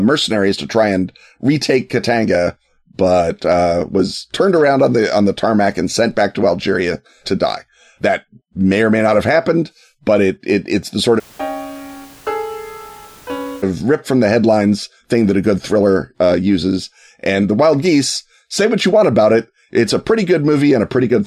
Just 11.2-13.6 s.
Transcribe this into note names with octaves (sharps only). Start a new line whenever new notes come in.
C#4 D#5 G5
G#4 A4 E6
C#4 B4